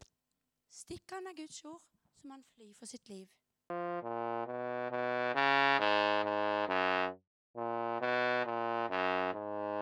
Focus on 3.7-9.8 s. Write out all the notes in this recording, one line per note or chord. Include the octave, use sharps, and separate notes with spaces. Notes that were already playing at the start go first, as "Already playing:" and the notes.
Already playing: F3
A#2
B2
B2
C#3
G#2
G#2
F#2
A#2
B2
A#2
F#2
G#2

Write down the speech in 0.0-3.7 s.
Stikk han av Guds ord, så han flyr for sitt liv.